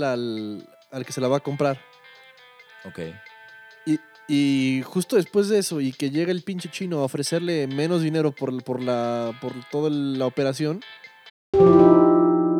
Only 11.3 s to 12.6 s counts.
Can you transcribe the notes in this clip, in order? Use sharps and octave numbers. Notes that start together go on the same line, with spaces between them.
G4
F3
E4
F3
D#4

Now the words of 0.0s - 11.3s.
al, al que se la va a comprar. Ok. Y, justo después de eso, y que llega el pinche chino a ofrecerle menos dinero por, por, la, por toda la operación,